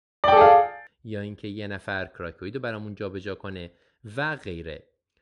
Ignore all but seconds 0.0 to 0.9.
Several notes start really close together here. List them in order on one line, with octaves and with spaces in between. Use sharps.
D5 G5 A4 G#4 F5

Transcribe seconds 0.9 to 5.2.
یا اینکه یه نفر کراکوید رو برامون جابجا کنه و غیره.